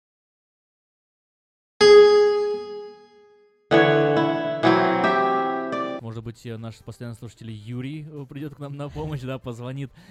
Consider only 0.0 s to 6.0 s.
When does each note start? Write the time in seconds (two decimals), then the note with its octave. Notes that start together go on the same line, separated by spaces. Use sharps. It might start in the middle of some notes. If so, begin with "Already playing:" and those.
1.81 G#4
3.71 D3 E3 C#5
4.16 E4
4.63 E3 F#3 C4
5.04 G4 E5
5.72 D5